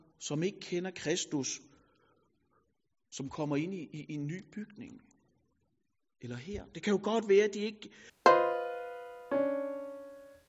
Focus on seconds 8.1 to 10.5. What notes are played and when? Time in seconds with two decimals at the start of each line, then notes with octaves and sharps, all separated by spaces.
8.26 F4 B4 C5 D#5
9.31 C#4 D4